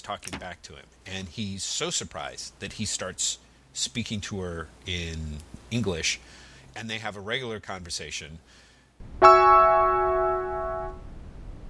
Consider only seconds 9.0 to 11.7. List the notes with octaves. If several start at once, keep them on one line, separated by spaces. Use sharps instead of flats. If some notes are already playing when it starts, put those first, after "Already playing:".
F#4 E5 G#5 C#6 E6